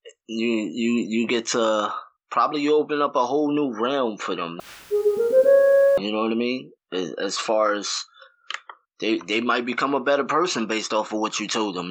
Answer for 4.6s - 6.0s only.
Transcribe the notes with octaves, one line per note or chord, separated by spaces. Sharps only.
G#4
G#4
A#4
C5
C#5